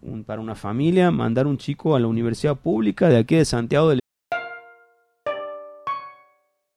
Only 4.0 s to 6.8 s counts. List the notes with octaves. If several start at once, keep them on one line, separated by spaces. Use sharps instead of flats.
F5
D5
C#6